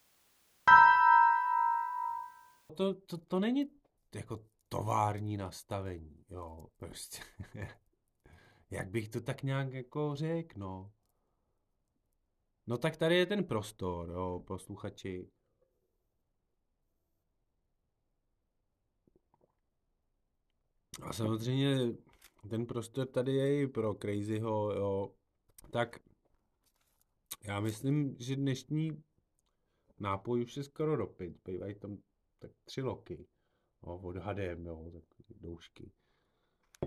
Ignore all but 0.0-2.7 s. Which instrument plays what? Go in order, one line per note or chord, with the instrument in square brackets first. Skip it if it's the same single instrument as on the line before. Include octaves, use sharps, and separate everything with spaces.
[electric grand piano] A#5 B5 E6 G6